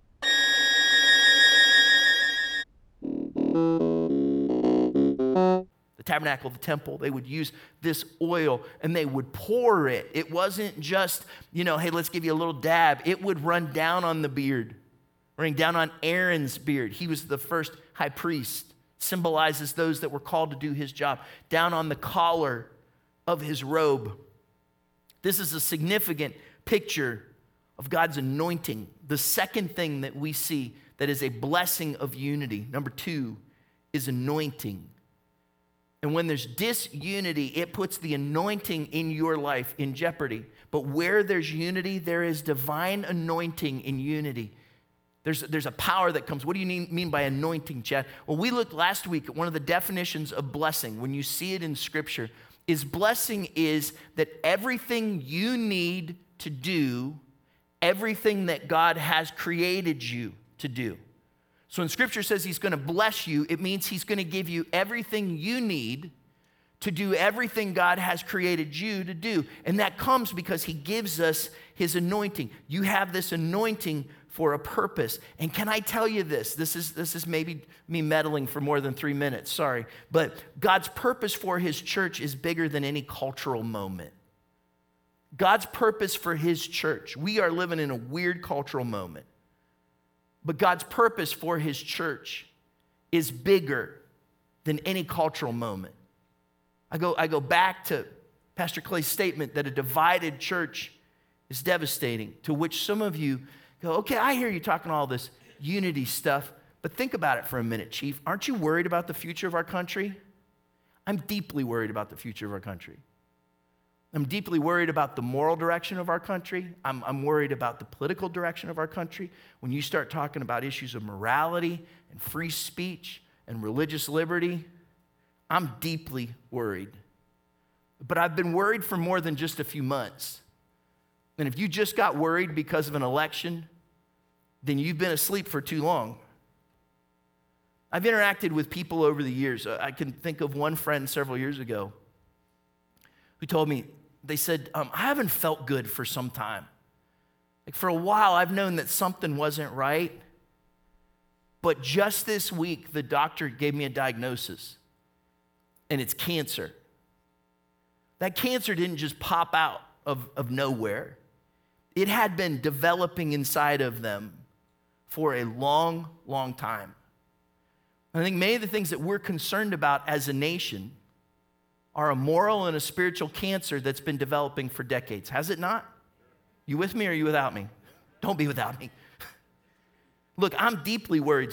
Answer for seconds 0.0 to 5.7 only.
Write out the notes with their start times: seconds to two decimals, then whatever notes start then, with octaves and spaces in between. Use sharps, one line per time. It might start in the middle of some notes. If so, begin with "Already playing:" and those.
0.24 G#6 A#6
3.02 D#1
3.35 D#1
3.54 E3
3.79 E2
4.08 C#2
4.48 B1
4.63 B1
4.94 C#2
5.19 C3
5.35 F#3